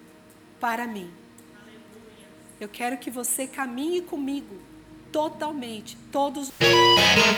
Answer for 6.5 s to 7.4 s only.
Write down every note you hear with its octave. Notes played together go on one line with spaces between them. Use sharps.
A#2 E3 C#5 D6
B5
F#2 B3 C5 D#5 G#5
G#3 A3 A#4